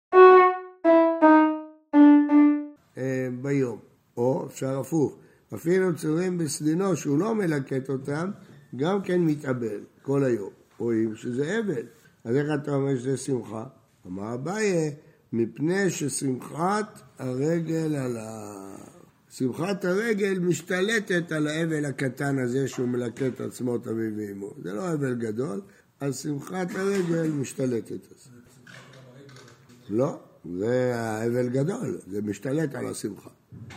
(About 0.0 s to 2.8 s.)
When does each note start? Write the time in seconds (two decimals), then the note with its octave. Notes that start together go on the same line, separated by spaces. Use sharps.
0.14 F#4
0.85 E4
1.21 D#4
1.94 D4
2.29 D4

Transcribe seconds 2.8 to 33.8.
אה, ביום. או אפשר הפוך, אפילו צרורים בסדינו שהוא לא מלקט אותם, גם כן מתאבל כל היום. רואים שזה אבל. אז איך אתה אומר שזה שמחה? אמר אביי, מפני ששמחת הרגל על ה... שמחת הרגל משתלטת על האבל הקטן הזה שהוא מלקט עצמות אביו ואמו. זה לא אבל גדול, אז שמחת הרגל משתלטת על זה. לא, זה האבל גדול, זה משתלט על השמחה.